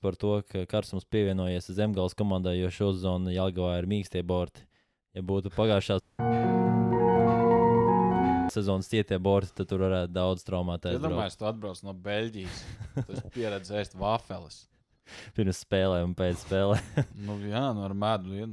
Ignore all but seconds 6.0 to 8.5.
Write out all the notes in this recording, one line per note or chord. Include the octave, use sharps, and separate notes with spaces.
A#2 F#5
F#3 A#3
A#2
F#3 A#3 A#5
G#5
F#5
A#2 F5
C#6
F#3 A#3 B5
A#5
A#2 B5
A#5
F#3 A#3 G#5
G#5
F2 F#5
G#5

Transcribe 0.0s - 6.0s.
par to, ka Kārsums pievienojies Zemgājas komandai, jo šo zonu Jālgavā ir mīkstie borti. Ja būtu pagājušā